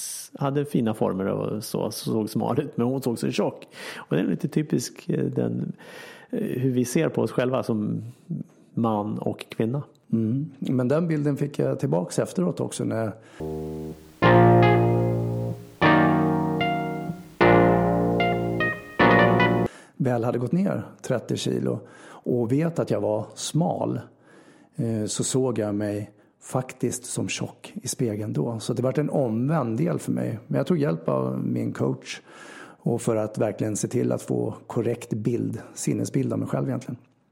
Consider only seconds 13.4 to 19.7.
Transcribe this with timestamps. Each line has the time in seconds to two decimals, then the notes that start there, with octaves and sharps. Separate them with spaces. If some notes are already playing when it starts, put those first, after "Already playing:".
Already playing: D#2
14.22 A#1 A#2 F3 A#3 F4
14.62 G#4
15.82 F#2 D#3 A#3 D#4 D5
16.61 F5
17.41 A#1 A#2 G#3 D4
18.20 F5
18.60 D#5
18.99 A#1 A#2 F#3 B3 D4 D5
19.10 D#5
19.19 D5
19.40 B4